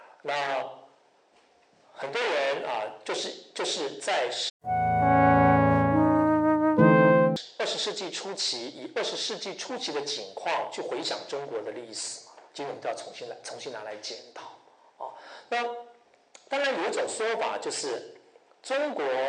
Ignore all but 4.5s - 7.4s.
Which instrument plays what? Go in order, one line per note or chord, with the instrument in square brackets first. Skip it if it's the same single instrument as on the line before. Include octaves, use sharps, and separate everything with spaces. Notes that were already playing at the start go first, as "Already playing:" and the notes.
[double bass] E2 A2 [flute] F#5
[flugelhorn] C#4
[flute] D#4
[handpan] D3 E3 A3 [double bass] C4 [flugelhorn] C5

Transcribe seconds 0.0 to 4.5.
那。很多人啊，就是就是在